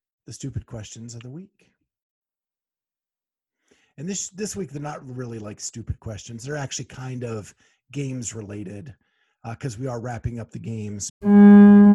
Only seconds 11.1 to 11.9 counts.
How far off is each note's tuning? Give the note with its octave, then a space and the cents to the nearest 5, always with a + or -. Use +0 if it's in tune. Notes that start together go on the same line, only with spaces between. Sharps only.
G#3 -30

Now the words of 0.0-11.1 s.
the stupid questions of the week. And this this week they're not really like stupid questions. They're actually kind of games related because we are wrapping up the games.